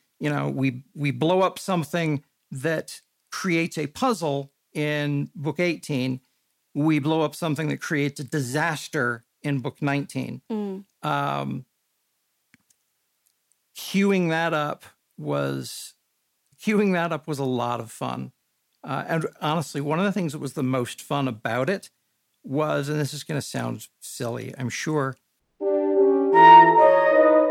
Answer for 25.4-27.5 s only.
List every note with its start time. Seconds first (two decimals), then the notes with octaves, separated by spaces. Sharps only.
25.61 D4 G4
25.96 C#4 G4
26.34 E3 F4 A4 A#5
26.78 C#5 D#5
27.11 D#4 E4 B4